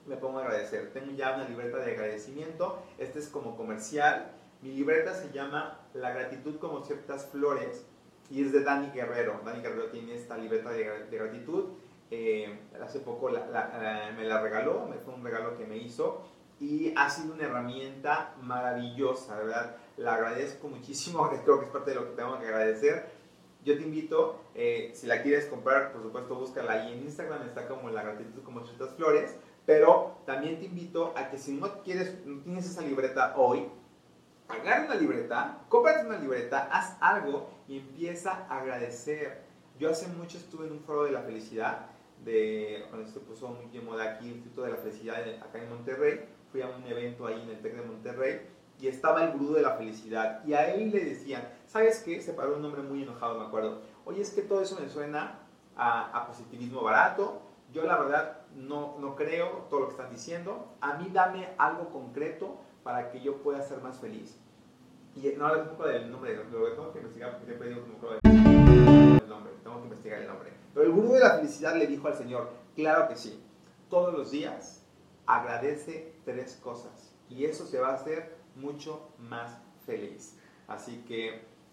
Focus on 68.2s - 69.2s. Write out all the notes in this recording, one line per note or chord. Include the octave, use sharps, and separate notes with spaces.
G#3 A3
F3 D4
C#3
B2 D3
D4